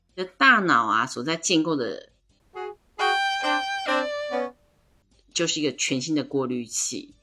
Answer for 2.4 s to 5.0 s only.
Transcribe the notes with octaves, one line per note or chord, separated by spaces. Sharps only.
F#4 G#4
F#4 G#4 G5
C4 D4 G5
C4 D4 D5
B3 C#4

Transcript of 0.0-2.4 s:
你的大脑啊，所在建构的，